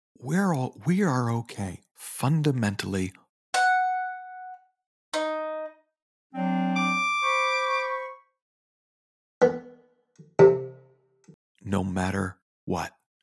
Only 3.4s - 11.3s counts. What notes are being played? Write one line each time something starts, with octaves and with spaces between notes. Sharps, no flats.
F#5
D#4
F#3 C4 D4
D6
C5 B5 C#6
B3
C3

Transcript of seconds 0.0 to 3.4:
we're all, we are okay fundamentally,